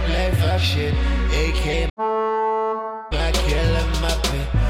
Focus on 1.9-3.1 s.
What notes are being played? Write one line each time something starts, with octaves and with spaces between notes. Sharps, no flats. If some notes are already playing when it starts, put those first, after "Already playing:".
A3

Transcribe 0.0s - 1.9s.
play, fuck shit. AK,